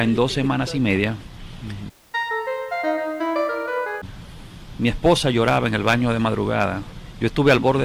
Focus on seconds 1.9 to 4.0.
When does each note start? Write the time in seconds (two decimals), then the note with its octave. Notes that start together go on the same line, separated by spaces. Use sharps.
2.14 A#5
2.31 A4
2.47 C5
2.72 F5
2.84 D#4
2.97 D#4
3.20 E4
3.36 D5
3.49 A#4
3.67 B4
3.86 G#4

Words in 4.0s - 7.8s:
Mi esposa lloraba en el baño de madrugada. Yo estuve al borde